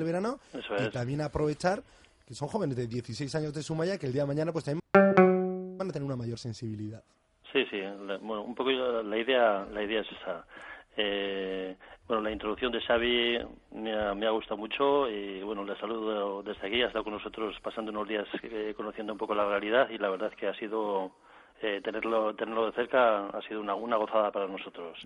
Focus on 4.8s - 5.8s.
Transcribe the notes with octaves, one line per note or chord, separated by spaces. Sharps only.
G3
F#3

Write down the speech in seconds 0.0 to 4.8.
el verano y también aprovechar que son jóvenes de 16 años de Sumaya que el día de mañana pues también